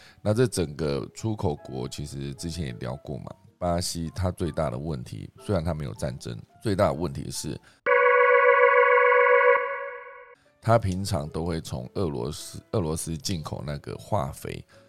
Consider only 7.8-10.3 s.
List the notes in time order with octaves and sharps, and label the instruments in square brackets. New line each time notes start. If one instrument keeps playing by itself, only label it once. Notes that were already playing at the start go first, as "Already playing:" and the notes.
[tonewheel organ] B4 C#5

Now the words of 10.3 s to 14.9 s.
它平常都会从俄罗斯俄罗斯进口那个化肥。